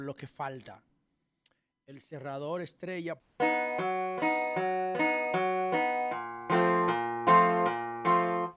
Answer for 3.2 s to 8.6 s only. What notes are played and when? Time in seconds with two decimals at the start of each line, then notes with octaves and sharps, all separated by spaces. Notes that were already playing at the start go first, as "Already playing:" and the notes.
3.40 B3 D#4
3.78 F#3
4.18 B3 D#4
4.56 F#3
4.95 B3 D#4
5.34 F#3
5.72 B3 D#4
6.11 A#2
6.50 F3 A3 C4 F4
6.88 A#2
7.27 F3 A3 C4 F4
7.66 A#2
8.05 F3 A3 C4 F4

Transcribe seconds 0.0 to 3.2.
lo que falta el cerrador estrella